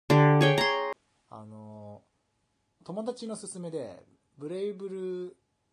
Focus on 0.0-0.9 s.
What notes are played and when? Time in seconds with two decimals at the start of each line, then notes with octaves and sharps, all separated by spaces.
0.10 D3 G4
0.41 G#4 C#5 G5
0.58 A#5 C6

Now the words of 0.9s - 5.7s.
あのー、友達の勧めで、ブレイブル